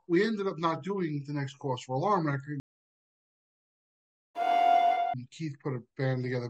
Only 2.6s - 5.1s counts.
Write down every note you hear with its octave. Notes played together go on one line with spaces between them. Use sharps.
F5 F#5